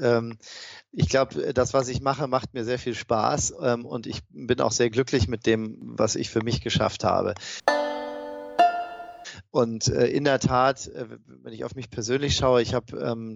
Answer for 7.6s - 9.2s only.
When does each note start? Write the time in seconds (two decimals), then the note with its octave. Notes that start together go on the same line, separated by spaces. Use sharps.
7.68 B3 D4 A5
8.59 A4 F5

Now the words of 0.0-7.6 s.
Ähm, ich glaube, das, was ich mache, macht mir sehr viel Spaß ähm, und ich bin auch sehr glücklich mit dem, was ich für mich geschafft habe.